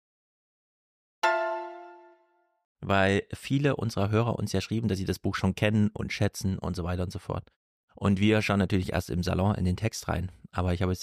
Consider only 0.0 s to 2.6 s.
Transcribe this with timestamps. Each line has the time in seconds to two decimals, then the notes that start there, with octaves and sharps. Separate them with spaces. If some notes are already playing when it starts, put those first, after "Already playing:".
1.23 F4 E5 A5